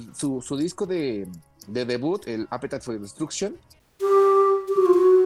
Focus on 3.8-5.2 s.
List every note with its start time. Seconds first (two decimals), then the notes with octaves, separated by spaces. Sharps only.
4.01 G4
4.68 G4
4.77 F#4
4.86 F4
4.94 F#4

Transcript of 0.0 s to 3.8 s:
su, disco de, debut, el Appetite for Destruction,